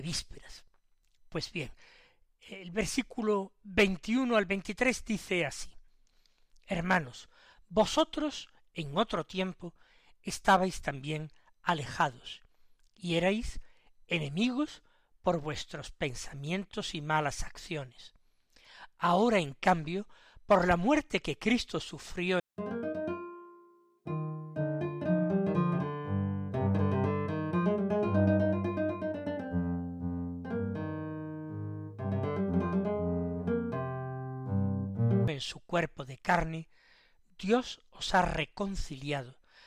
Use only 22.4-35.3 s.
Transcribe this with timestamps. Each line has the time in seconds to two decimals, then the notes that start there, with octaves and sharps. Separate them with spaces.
22.58 G#3
22.66 C4
22.71 A#3
22.83 D#4
22.95 D#4
23.07 F4
24.06 D#3 F4
24.56 D3 D#4
24.81 F4
25.01 D4
25.05 F3 D#4
25.30 G3
25.46 D#3
25.55 D3 F3
25.72 C3
25.80 D3
26.05 G2
26.54 G2 C3
26.74 D#3
26.79 D3
26.91 C3
27.04 D3
27.28 D#3
27.53 F3
27.66 G#3
27.78 G3
27.90 G#3
28.02 G2 F4
28.14 D#4
28.27 D#4
28.40 D#4
28.52 F4
28.64 F4
28.77 D#4
28.89 F4
29.02 D#4
29.14 D4
29.26 D4
29.39 C4
29.51 F2
30.00 F2
30.45 C4
30.50 G2 A#3
30.75 D#3
31.49 G#2
31.99 G2 C3
32.12 C3
32.23 D3
32.36 G3
32.48 F2
32.53 G3
32.60 F3
32.73 G3
32.85 G#3
32.97 F2
33.47 A#3
33.72 C3
34.46 G2
34.96 A#2
35.11 G3